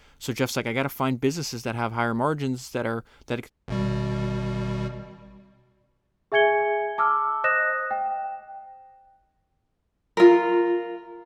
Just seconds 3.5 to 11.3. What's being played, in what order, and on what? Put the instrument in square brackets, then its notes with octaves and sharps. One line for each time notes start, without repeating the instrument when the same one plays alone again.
[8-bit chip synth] G#1 B2 G3
[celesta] G#4 E5 G#5 G#6 C#7 G7
A5 D6 E6 F6
C5 D#5 D#6 F#6 A#6 E7
G5
[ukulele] F4 A#4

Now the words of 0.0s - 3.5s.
So jeff's like i got to find businesses that have higher margins that are that